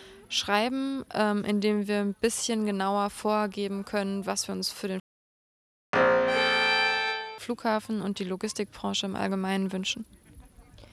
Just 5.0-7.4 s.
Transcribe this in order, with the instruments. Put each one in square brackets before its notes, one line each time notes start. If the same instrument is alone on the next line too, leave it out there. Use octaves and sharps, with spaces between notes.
[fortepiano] A#1 C4
[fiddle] A4 G5